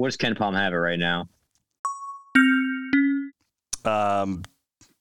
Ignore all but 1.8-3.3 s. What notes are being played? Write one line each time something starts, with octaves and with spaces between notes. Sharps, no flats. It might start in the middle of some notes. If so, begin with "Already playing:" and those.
C#6
C4 F6 G6 C#7 F7
C#4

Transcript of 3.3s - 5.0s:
Um,